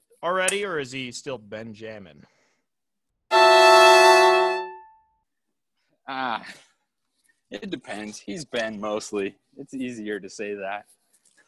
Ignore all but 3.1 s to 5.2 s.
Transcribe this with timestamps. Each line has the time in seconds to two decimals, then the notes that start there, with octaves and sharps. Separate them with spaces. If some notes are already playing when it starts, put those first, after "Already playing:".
3.33 F#3 F4 F#4 E5 A5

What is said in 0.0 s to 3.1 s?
already, or is he still Benjamin?